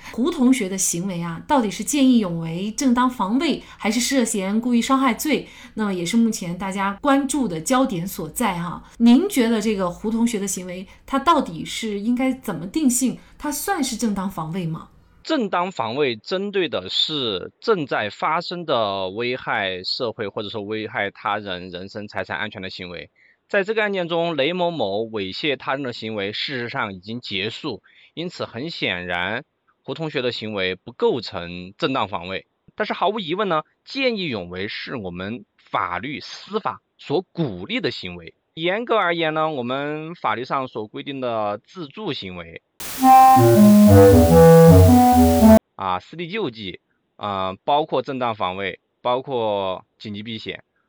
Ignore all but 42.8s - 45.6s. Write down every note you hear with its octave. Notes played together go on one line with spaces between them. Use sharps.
C4
A#2
G#3
G2
E2
E3
F#2
B3
E2
A3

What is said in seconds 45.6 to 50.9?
啊、私力救济啊，包括正当防卫，包括紧急避险。